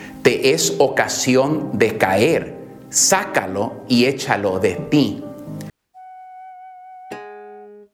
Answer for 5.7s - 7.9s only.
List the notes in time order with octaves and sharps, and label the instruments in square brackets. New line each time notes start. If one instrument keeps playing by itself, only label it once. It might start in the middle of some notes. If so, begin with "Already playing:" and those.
[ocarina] F#5
[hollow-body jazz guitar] G#3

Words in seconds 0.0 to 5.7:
te es ocasión de caer, sácalo y échalo de ti.